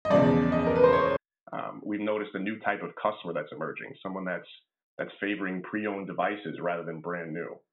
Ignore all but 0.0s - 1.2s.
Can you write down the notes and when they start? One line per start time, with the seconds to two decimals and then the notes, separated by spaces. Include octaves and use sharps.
0.05 D#5
0.10 E2 C#3 F3 D5
0.52 D#5
0.66 A#4
0.75 B4
0.83 C5
0.93 C#5